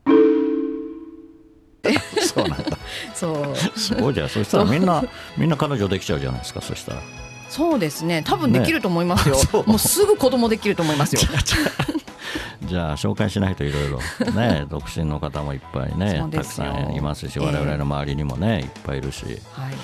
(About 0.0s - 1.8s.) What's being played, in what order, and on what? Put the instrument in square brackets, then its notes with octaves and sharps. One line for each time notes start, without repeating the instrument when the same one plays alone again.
[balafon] C#4 D#4 E4 A4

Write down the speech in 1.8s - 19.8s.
でそうなんだ、そう。すごいじゃん、そしたらみんな、みんな彼女できちゃうじゃないですか、そしたら。そうですね。多分できると思いますよ、ね。もうすぐ子供できると思いますよ。じゃあ紹介しないといろいろ。ね独身の方もいっぱいねたくさんいますしええ我々の周りにもねいっぱいいるし、はい。